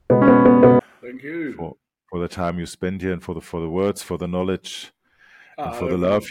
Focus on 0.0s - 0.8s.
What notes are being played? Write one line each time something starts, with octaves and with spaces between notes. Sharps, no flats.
B2 G#3 B3
C#4
B3
B3
B2 G#3 B3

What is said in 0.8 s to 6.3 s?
Thank you. For, for the time you spend here and for the for the words, for the knowledge, ah, and for the love